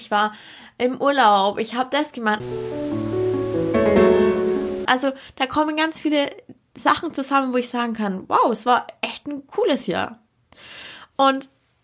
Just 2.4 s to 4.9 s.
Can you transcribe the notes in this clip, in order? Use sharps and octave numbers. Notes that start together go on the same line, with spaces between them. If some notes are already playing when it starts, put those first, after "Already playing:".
Already playing: B2
A4
D4
A2
F#4
C#4
E3
A3 C#5
G#3
F#3 A3 G#4
G#3
F#4
C#4